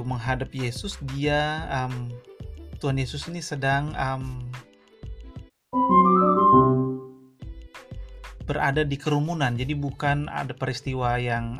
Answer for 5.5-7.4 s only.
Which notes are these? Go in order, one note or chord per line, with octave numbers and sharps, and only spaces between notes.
C4 B5
F#3 C6
F#4 D6
E6
D4
D6
G3 C6
C3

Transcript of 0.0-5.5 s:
menghadap Yesus dia um, Tuhan Yesus ini sedang um,